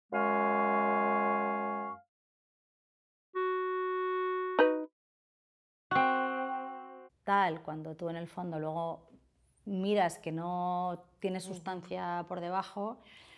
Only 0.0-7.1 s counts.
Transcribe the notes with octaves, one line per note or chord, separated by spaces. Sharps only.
F#2 G#3 F5 G#5 C#6
F#4
D#4 B4
C4 F#4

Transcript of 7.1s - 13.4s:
tal cuando tú en el fondo luego miras que no tiene sustancia por debajo,